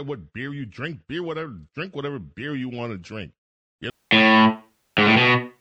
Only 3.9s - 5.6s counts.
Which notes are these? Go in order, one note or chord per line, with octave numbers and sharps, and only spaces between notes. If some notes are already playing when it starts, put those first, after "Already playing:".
A2
G#2
A2
B2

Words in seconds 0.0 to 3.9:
what beer you drink, beer whatever drink whatever beer you want to drink. You